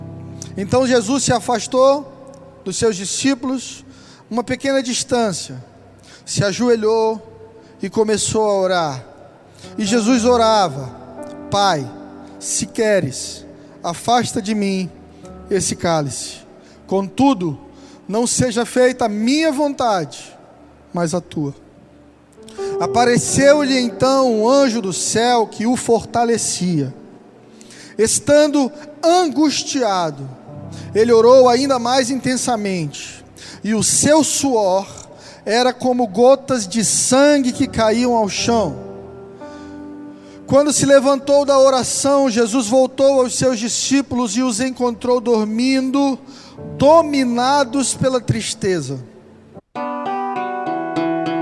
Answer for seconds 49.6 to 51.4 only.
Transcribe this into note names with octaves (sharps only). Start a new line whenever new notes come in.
B3 D4
B3 G4
G3 F#4
E3 F#4
E3
E3